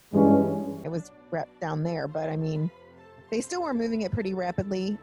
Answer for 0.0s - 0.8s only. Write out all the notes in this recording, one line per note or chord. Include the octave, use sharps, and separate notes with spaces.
G2 E3 G#3 C#4